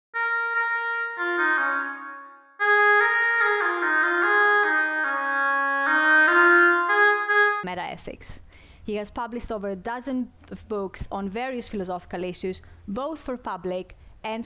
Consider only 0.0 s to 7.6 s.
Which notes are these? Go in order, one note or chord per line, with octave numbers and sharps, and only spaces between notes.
A#4
A#4
F4
D#4
C#4
G#4
A#4
G#4
F4
D#4
F4
G#4
D#4
C#4
D#4
F4
G#4
G#4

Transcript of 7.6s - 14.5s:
metaethics. He has published over a dozen of books on various philosophical issues, both for public and